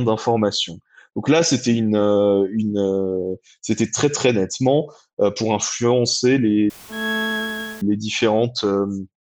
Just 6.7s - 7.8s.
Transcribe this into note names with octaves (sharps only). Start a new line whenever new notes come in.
A3 G#6